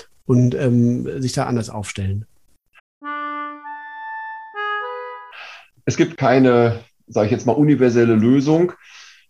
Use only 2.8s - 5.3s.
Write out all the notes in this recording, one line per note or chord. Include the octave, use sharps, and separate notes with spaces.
D4
A5
G#4
B4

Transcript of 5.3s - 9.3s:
Es gibt keine, sage ich jetzt mal, universelle Lösung.